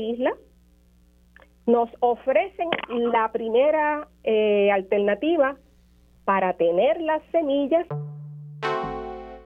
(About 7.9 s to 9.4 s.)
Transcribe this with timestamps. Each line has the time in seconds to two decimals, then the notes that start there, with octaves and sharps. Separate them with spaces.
7.91 D3
8.63 A3 C4 F#4
8.83 G#1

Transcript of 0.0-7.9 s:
isla, nos ofrecen la primera eh, alternativa para tener las semillas